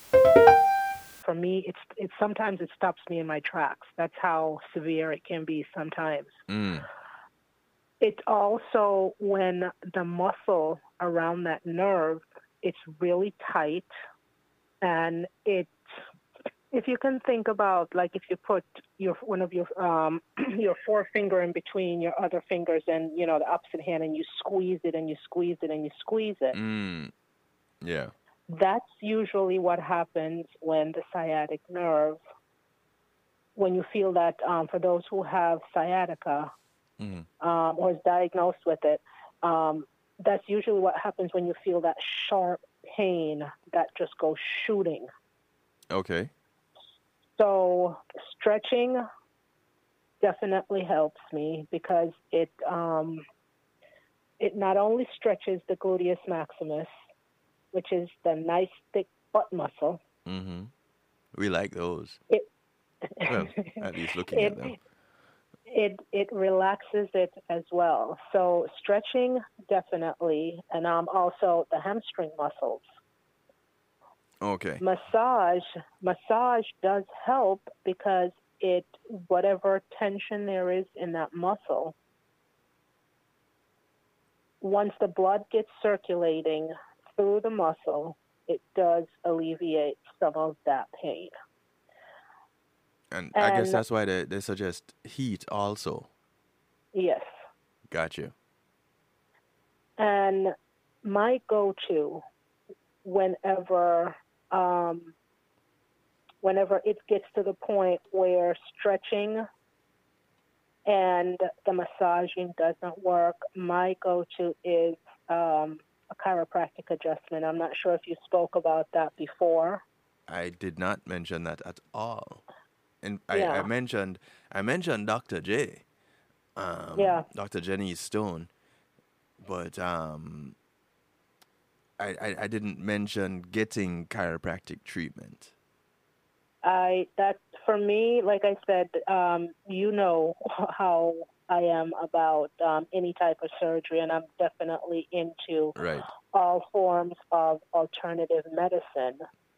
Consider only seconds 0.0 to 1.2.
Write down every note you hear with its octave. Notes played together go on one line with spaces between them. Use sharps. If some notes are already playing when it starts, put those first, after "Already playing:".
C5
E5
A#4
G5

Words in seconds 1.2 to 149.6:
for me it's it sometimes it stops me in my tracks that's how severe it can be sometimes mm. it's also when the muscle around that nerve it's really tight and it if you can think about like if you put your one of your um your forefinger in between your other fingers and you know the opposite hand and you squeeze it and you squeeze it and you squeeze it mm. Yeah. That's usually what happens when the sciatic nerve, when you feel that, um, for those who have sciatica mm-hmm. um, or is diagnosed with it, um, that's usually what happens when you feel that sharp pain that just goes shooting. Okay. So stretching definitely helps me because it um, it not only stretches the gluteus maximus, which is the nice thick butt muscle. Mm-hmm. We like those. It, well, at least looking it, at them. It it relaxes it as well. So stretching definitely, and um also the hamstring muscles. Okay. Massage massage does help because it whatever tension there is in that muscle once the blood gets circulating through the muscle, it does alleviate some of that pain. And, I guess that's why they, they suggest heat also. Yes. Got you. And my go-to whenever um, whenever it gets to the point where stretching and the massaging doesn't work, my go-to is um, a chiropractic adjustment. I'm not sure if you spoke about that before. I did not mention that at all. And I, Yeah. I mentioned I mentioned Dr. J. Um, Yeah. Dr. Jenny Stone. But um I, I, I didn't mention getting chiropractic treatment. I that for me, like I said, um, you know how I am about um, any type of surgery, and I'm definitely into Right. all forms of alternative medicine